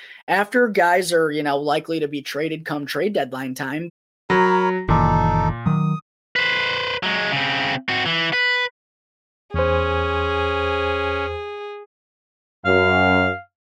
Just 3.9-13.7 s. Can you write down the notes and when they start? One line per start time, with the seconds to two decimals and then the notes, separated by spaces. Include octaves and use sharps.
4.30 F#3 A#4 C#5 B5
4.89 F#1 A#2 D#3 E3 D#4 A4
5.66 D#3 F#3 D#6
6.36 B4 C5
7.03 F#3 G#3
7.32 C#3 C4
7.89 C4 F#4
8.06 E3
8.33 B4
9.54 E2 C#4 G#4 C5
12.65 F#2 F5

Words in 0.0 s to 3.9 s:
after guys are you know likely to be traded come trade deadline time.